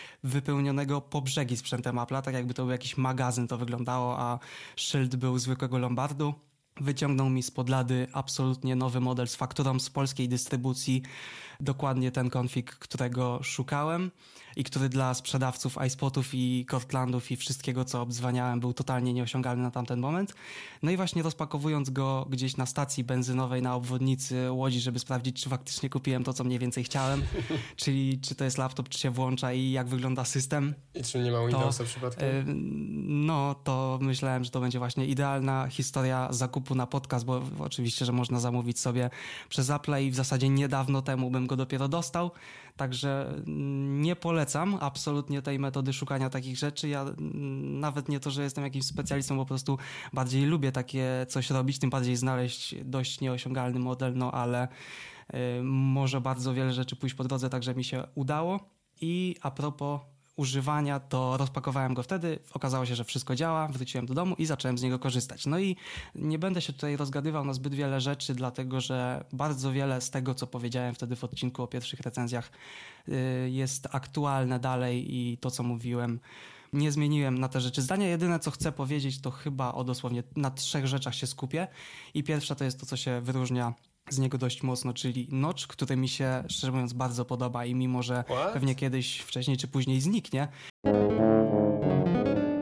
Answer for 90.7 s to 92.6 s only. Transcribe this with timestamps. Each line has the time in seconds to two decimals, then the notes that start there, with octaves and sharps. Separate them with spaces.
90.85 G#2 C#4
90.94 B3
91.02 G#3
91.10 A3
91.18 A2 D3
91.50 G#2
91.82 F#2 D3
91.90 C#3
91.99 D3
92.06 F3
92.15 G#2 B3
92.26 C#4
92.36 D4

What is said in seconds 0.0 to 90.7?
wypełnionego po brzegi sprzętem Apple'a, tak jakby to był jakiś magazyn to wyglądało, a szyld był zwykłego Lombardu wyciągnął mi z podlady absolutnie nowy model z fakturą z polskiej dystrybucji, dokładnie ten konfig, którego szukałem i który dla sprzedawców iSpotów i Cortlandów i wszystkiego, co obzwaniałem, był totalnie nieosiągalny na tamten moment. No i właśnie rozpakowując go gdzieś na stacji benzynowej na obwodnicy Łodzi, żeby sprawdzić, czy faktycznie kupiłem to, co mniej więcej chciałem, czyli czy to jest laptop, czy się włącza i jak wygląda system. I czy nie ma Windowsa przypadkiem? Y, no, to myślałem, że to będzie właśnie idealna historia zakupu na podcast, bo oczywiście, że można zamówić sobie przez Apple i w zasadzie niedawno temu bym go dopiero dostał, także nie polecam absolutnie tej metody szukania takich rzeczy. Ja nawet nie to, że jestem jakimś specjalistą, po prostu bardziej lubię takie coś robić, tym bardziej znaleźć dość nieosiągalny model, no ale y, może bardzo wiele rzeczy pójść po drodze, także mi się udało. I a propos używania, to rozpakowałem go wtedy. Okazało się, że wszystko działa, wróciłem do domu i zacząłem z niego korzystać. No i nie będę się tutaj rozgadywał na zbyt wiele rzeczy, dlatego że bardzo wiele z tego, co powiedziałem wtedy w odcinku o pierwszych recenzjach, y, jest aktualne dalej i to, co mówiłem, nie zmieniłem na te rzeczy zdania. Jedyne, co chcę powiedzieć, to chyba o dosłownie na trzech rzeczach się skupię. I pierwsza to jest to, co się wyróżnia z niego dość mocno, czyli Notch, który mi się szczerze mówiąc bardzo podoba i mimo, że What? pewnie kiedyś wcześniej czy później zniknie,